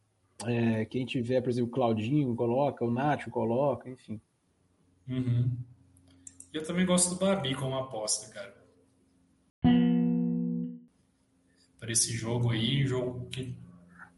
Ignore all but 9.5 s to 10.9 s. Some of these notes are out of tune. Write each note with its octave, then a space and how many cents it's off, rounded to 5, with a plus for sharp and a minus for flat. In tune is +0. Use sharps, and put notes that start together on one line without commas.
F3 +0 B3 -45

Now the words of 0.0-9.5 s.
É, quem tiver, por exemplo, o Claudinho coloca, o Nacho coloca, enfim. Uhum. Eu também gosto do Babi como aposta, cara.